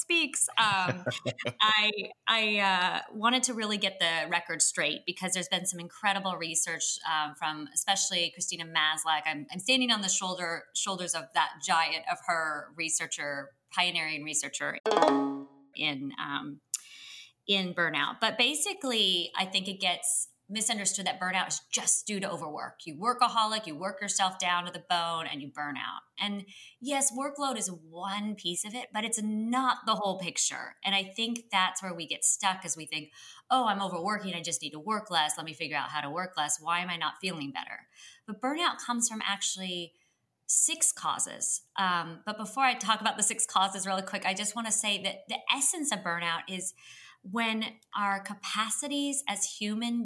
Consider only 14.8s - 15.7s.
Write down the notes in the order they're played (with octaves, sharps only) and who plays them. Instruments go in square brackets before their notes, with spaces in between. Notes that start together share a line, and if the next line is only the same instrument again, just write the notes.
[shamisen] A3
G#3
E3
D#4
C#3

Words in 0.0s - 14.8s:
speaks. Um, I I uh, wanted to really get the record straight because there's been some incredible research um, from especially Christina Maslach. I'm, I'm standing on the shoulder shoulders of that giant of her researcher, pioneering researcher